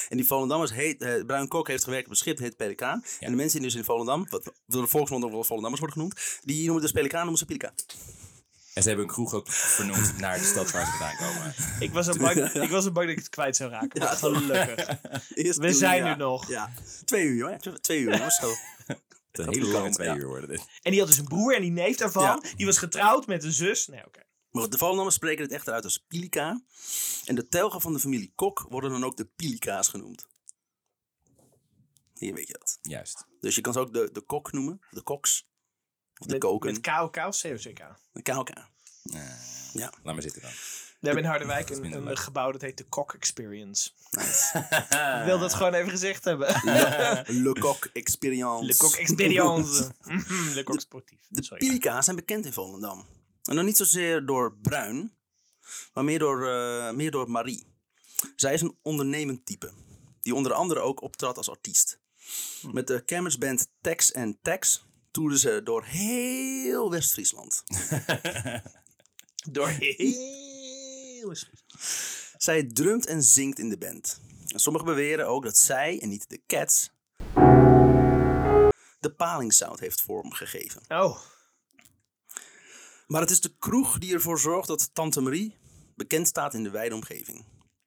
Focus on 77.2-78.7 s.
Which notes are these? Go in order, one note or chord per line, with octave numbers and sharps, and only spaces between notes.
D2 C3 E3 F#4
G#4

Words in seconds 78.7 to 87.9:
de palingsound heeft vormgegeven. Oh, Maar het is de kroeg die ervoor zorgt dat Tante Marie bekend staat in de wijde omgeving.